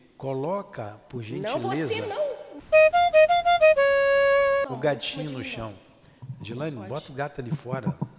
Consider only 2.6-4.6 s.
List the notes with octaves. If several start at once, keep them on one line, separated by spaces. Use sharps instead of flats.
D#5
F5
D#5
F5
F5
D#5
C#5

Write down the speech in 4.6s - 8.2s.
Não, o gatinho no chão. Dilane, bota o gato ali fora.